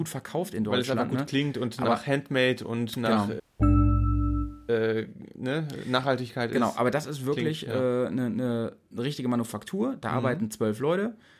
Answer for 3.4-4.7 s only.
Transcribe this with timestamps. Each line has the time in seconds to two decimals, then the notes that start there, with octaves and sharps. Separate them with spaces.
3.60 A#1 G#2 D4 E6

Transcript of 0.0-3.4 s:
gut verkauft in Weil es Deutschland. einfach gut ne? klingt und Aber- nach Handmade und nach Genau.